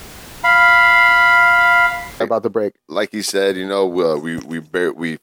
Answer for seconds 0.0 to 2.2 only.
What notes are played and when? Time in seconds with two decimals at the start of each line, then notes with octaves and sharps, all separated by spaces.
0.44 F5 B5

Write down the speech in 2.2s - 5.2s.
like, about the break. like he said, you know, uh, we we we